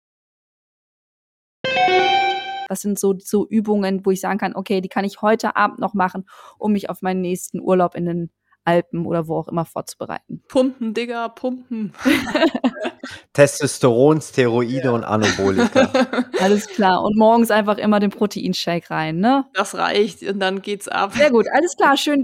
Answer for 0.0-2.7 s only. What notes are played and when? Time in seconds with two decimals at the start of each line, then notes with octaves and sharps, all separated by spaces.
1.65 C5
1.76 F#5
1.88 F#4
1.99 G5